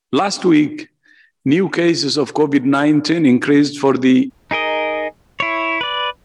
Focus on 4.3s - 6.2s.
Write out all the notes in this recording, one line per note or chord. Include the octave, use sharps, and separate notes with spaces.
D#4 G#4 A#4 D#5
E4 C#5
B4 D5